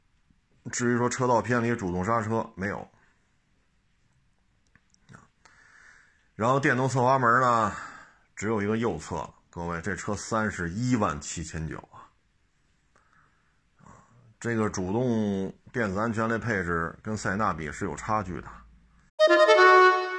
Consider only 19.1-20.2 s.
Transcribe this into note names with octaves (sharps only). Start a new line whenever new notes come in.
D#5
F4
D#5
A4
F#4